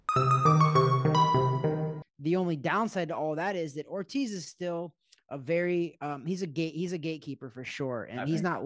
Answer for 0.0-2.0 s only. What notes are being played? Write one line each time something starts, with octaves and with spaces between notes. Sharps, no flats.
D#6
C3 E6
D#6
D#3 D6
C#6
C3 C#6
D#3
B5
C3
D#3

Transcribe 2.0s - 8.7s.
the only downside to all that is that Ortiz is still a very um, he's a gate he's a gatekeeper for sure, and I he's not